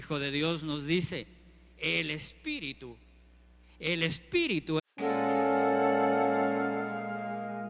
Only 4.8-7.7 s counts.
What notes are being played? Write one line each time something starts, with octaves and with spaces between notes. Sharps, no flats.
A#2 G#3 C#4 A4 D5 F5 F#5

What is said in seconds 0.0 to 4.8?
Hijo de Dios, nos dice, el Espíritu el Espíritu